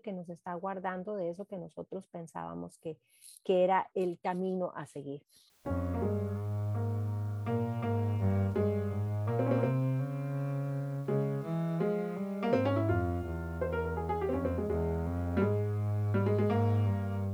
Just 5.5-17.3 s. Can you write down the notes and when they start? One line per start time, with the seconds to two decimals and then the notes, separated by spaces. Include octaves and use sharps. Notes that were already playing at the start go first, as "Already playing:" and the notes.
5.66 F2 C#4
5.94 A#3
6.02 G2 G#3
6.38 G#2
6.75 A#3
7.46 A#2 A#3
7.82 G#2 A#3
8.19 G2
8.55 G2 G#3
8.91 G#2
9.27 A#2 A#3
9.39 C4
9.46 C#4
9.51 C4
9.58 A#3
9.63 C3 C4
10.00 C#3
11.08 C#3 G#3
11.44 E3
11.80 F3 G#3
12.16 G3
12.43 A#3
12.53 G#2 C4
12.65 C#4
12.76 E4
12.89 F2 F4
13.25 E2
13.61 C5
13.73 A#4
13.85 A#4
13.97 G#4
14.09 G#4
14.21 G4
14.29 C4
14.33 F2 C#4
14.45 C4
14.58 G#3
14.69 E2 G#3
15.06 F2
15.37 G3
15.42 G#2 G#3
16.14 G3
16.26 G#3
16.38 G#3
16.50 G#2 A#3
16.86 G2